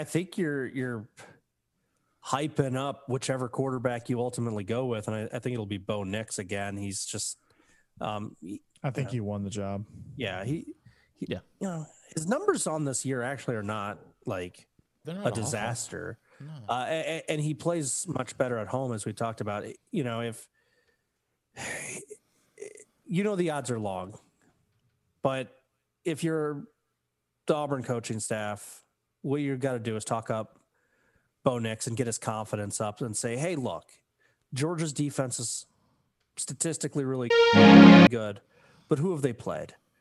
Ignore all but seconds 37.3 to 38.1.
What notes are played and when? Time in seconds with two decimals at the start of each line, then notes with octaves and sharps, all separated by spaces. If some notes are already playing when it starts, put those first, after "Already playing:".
Already playing: A#4
37.52 G#2 F3 G#3 C#4 F4